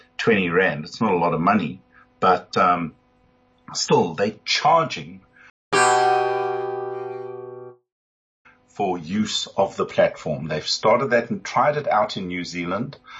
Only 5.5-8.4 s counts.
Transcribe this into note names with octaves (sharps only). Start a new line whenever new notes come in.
B2 G4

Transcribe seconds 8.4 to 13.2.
for use of the platform. They've started that and tried it out in New Zealand,